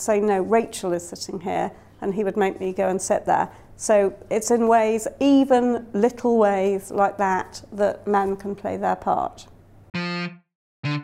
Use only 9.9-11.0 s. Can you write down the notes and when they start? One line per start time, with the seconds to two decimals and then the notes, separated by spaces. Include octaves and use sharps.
9.95 F3
10.85 D3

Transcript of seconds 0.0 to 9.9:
say, No, Rachel is sitting here and he would make me go and sit there. So it's in ways, even little ways like that, that men can play their part.